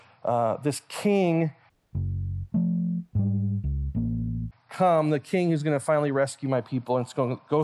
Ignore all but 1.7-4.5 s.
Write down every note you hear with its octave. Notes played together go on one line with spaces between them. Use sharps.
F#1
F3 A3
G#2 G3
C#2
A1 A#3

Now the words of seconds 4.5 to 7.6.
come, the king who's going to finally rescue my people, and it's going to go